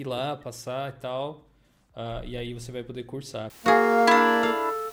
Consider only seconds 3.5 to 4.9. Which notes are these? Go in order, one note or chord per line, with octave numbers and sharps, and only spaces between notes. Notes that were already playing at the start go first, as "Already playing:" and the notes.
A#3 F#4 G#4 F5
D4 E4
A4 F5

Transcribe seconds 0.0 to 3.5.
ir lá, passar e tal. Uh, e aí você vai poder cursar,